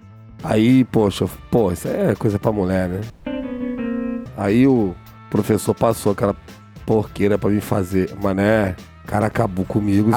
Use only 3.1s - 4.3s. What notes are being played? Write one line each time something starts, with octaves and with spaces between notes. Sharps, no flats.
C4 D4
B3 C#4
B3 C#4
A#3 C4